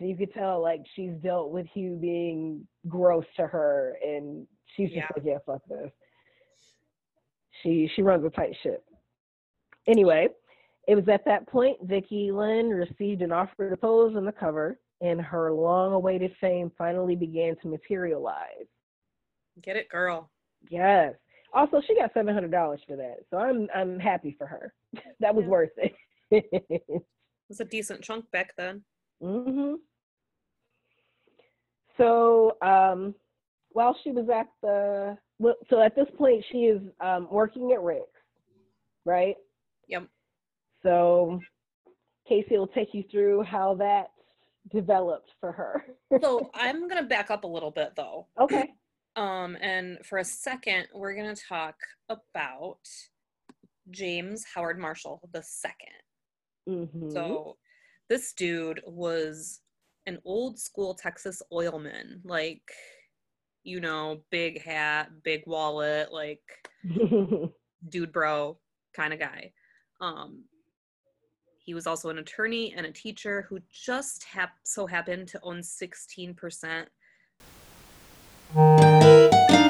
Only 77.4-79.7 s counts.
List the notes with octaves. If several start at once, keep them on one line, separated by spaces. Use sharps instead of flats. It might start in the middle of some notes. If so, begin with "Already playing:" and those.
D#3
D3 G5
E4 A#4 B4
F#5
D4 D#4 F5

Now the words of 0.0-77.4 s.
And you could tell like she's dealt with Hugh being gross to her and she's just Yeah. like, Yeah, fuck this. She she runs a tight ship. Anyway, it was at that point Vicki Lynn received an offer to pose on the cover and her long awaited fame finally began to materialize. Get it, girl. Yes. Also, she got seven hundred dollars for that, so I'm I'm happy for her. that was Yeah. worth it. It was a decent chunk back then. Mm-hmm. So, um, while she was at the, well, so at this point she is um, working at Rick's, right? Yep. So, Kayse will take you through how that developed for her. So I'm gonna back up a little bit though. okay. Um, and for a second, we're gonna talk about James Howard Marshall the second. hmm So this dude was an old school Texas oilman, like you know, big hat, big wallet, like dude bro kind of guy. Um, he was also an attorney and a teacher who just hap- so happened to own 16%